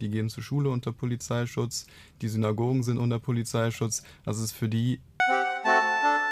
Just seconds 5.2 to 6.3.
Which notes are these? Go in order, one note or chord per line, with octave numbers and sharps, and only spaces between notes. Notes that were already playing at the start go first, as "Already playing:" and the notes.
Already playing: F#5
C4 G4
A3 C4 F#4 A4 A5
D4 A4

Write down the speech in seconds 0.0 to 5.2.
Die gehen zur Schule unter Polizeischutz, die Synagogen sind unter Polizeischutz. Das ist für die